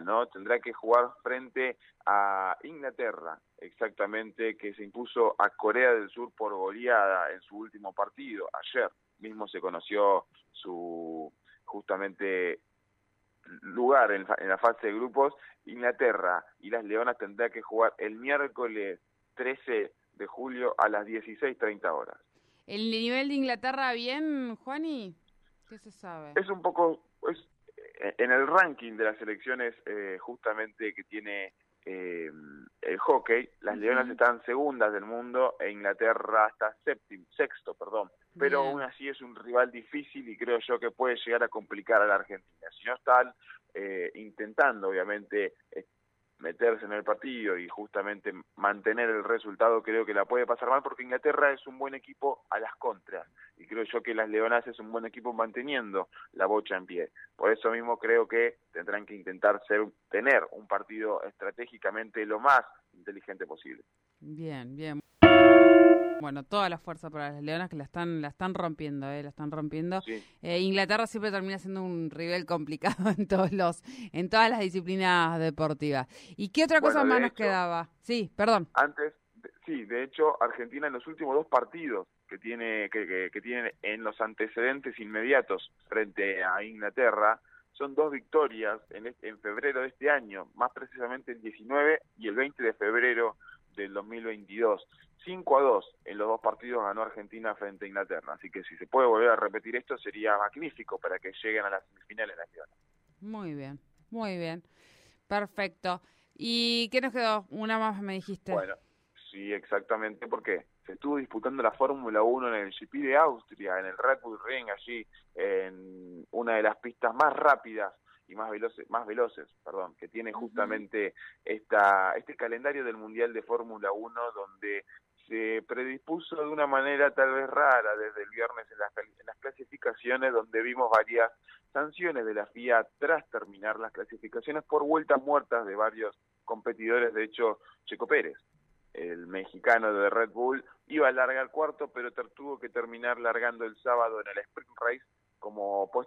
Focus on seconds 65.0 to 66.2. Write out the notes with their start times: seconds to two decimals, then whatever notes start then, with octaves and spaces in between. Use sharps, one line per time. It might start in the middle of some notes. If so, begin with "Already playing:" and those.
65.23 E4 F4 C#5 F5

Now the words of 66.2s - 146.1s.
bueno, toda la fuerza para las Leonas que la están, la están rompiendo, eh, la están rompiendo. Eh, Inglaterra siempre termina siendo un rival complicado en todos los, en todas las disciplinas deportivas. ¿Y qué otra cosa más nos quedaba? Sí, perdón. Antes, sí, de hecho, Argentina en los últimos dos partidos que tiene, que, que, tiene en los antecedentes inmediatos frente a Inglaterra, son dos victorias en, en febrero de este año, más precisamente el 19 y el 20 de febrero del 2022. 5 a 2 en los dos partidos ganó Argentina frente a Inglaterra. Así que si se puede volver a repetir esto sería magnífico para que lleguen a las semifinales nacionales. Muy bien, muy bien. Perfecto. ¿Y qué nos quedó? Una más me dijiste. Bueno, sí, exactamente, porque se estuvo disputando la Fórmula 1 en el GP de Austria, en el Red Bull Ring, allí, en una de las pistas más rápidas y más veloces, más veloces, perdón, que tiene justamente esta este calendario del Mundial de Fórmula 1 donde se predispuso de una manera tal vez rara desde el viernes en las, en las clasificaciones donde vimos varias sanciones de la FIA tras terminar las clasificaciones por vueltas muertas de varios competidores, de hecho Checo Pérez, el mexicano de Red Bull, iba a largar cuarto, pero tuvo que terminar largando el sábado en el sprint race como